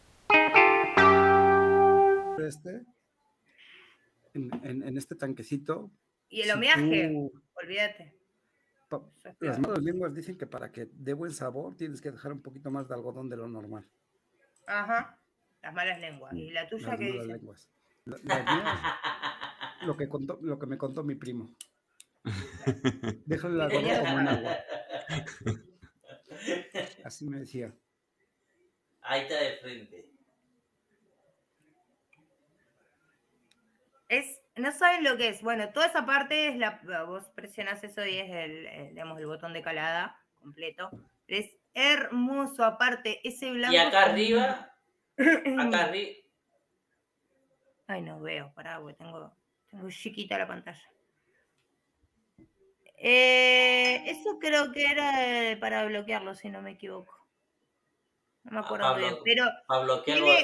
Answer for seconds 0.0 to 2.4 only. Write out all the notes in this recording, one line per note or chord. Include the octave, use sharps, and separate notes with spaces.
D#4 G#4
F4 G4 A4
F#2 G4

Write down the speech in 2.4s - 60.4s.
de este, en, en, en, este tanquecito. Y el homenaje, si tú, olvídate. Pa, las malas lenguas dicen que para que dé buen sabor tienes que dejar un poquito más de algodón de lo normal. Ajá, las malas lenguas. ¿Y la tuya las qué malas dice? lenguas. La, las mías, lo, que contó, lo que me contó mi primo. Déjale el algodón como en agua. Así me decía. Ahí está de frente. Es, no saben lo que es. Bueno, toda esa parte es la. Vos presionás eso y es el, el, digamos, el botón de calada completo. Es hermoso, aparte, ese blanco. Y acá arriba. Acá arriba. Ay, no veo, pará, porque tengo, tengo chiquita la pantalla. Eh, eso creo que era para bloquearlo, si no me equivoco. No me acuerdo bien, pero. ¿Para bloquear tiene...